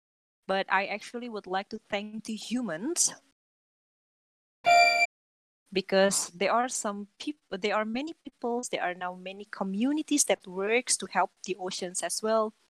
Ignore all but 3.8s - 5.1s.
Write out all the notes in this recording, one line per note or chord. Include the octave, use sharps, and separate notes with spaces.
D#5 F5 D7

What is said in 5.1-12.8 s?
because there are some people there are many peoples there are now many communities that works to help the oceans as well.